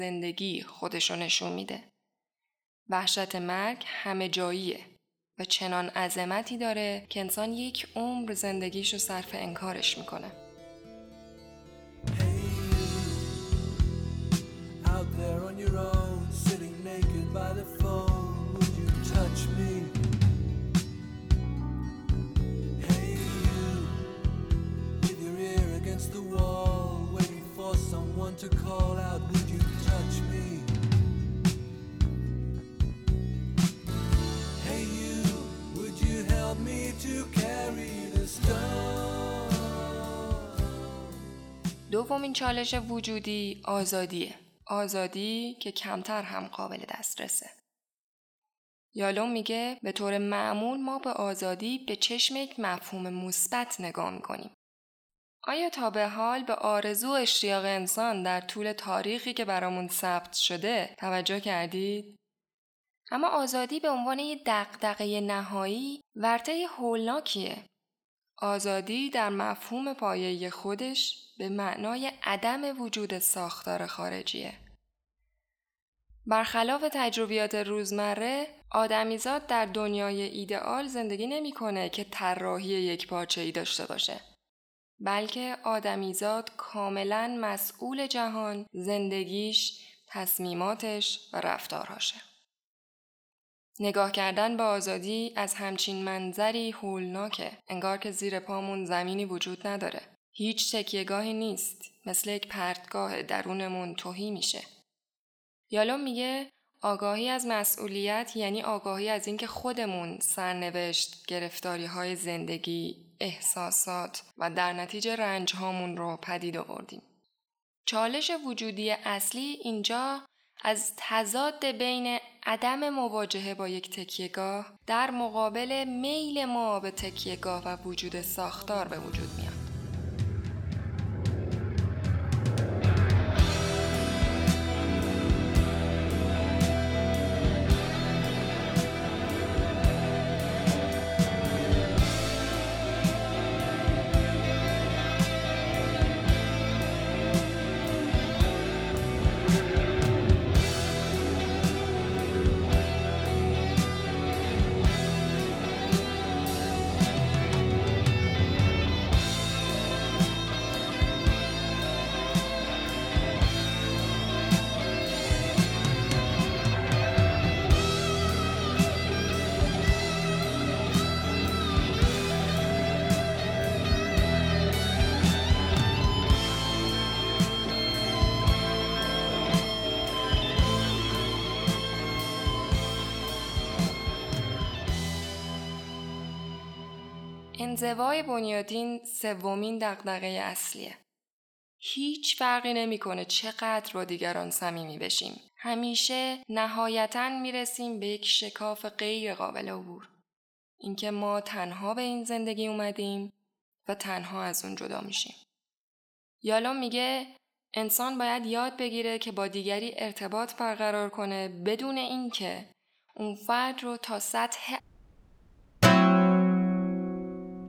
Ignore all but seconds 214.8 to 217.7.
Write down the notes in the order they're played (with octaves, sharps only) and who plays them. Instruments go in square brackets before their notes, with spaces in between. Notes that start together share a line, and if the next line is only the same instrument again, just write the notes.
[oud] F#3 C4 E4